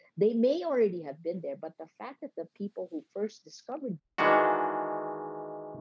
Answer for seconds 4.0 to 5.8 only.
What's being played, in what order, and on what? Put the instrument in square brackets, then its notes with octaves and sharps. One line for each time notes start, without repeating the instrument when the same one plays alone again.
[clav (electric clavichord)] D#3 E3 G#3 D4 F#4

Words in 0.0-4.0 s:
They may already have been there but the fact that the people who first discovered